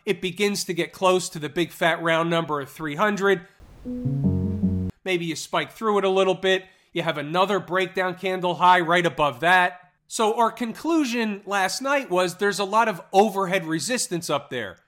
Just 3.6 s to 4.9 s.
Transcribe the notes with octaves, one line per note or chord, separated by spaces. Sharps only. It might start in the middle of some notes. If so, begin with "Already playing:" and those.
B3
C#3
F#2
G#3
F#2